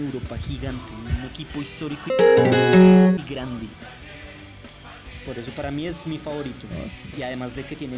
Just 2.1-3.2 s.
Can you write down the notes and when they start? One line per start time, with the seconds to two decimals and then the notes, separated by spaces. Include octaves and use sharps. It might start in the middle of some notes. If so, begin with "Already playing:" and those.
Already playing: C4
2.19 G#4 A#4
2.37 B2 G#4
2.45 G4
2.52 F#4 G#4
2.73 F#3